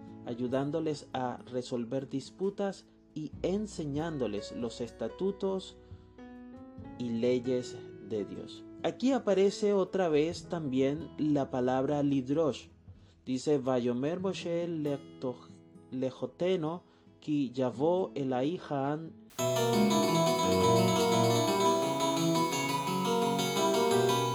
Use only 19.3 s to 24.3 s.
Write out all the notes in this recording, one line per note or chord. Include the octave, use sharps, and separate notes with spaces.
B2 E5
A#3 D5
C#2 F#4
D4 E4
F#4
E3
E4
B3 F#4
F#2 E4
F#4
A#2 E4
F#3 F#4
E4
A#3 F#4
A#2 E4
F#4
D4
E4
G3 F#4
E4
B3
C#3
C#3 E4
E3 E4
B3 F#4
C#3 C#5
C#3 B4
F#3
A#3
C#3
C#4 F#4
G3 E4
A#3 F#4
B2 G4
C#4 B4